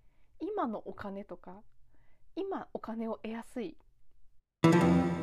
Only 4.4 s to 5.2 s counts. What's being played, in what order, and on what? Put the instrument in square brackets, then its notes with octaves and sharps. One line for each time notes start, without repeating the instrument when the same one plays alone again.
[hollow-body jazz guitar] E3
F3
F2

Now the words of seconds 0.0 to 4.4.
今のお金とか今お金を得やすい